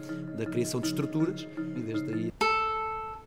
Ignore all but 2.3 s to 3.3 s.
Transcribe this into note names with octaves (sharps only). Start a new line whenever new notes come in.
A4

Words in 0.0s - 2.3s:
da criação de estruturas. E desde aí